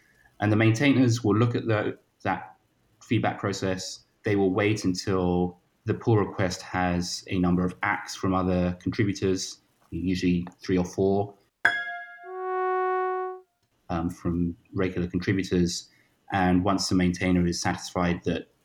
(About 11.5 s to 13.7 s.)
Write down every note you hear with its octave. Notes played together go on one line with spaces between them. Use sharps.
F5 G#6
F#4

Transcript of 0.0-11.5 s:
And the maintainers will look at the, that feedback process they will wait until the pull request has a number of ACKs from other contributors, usually three or four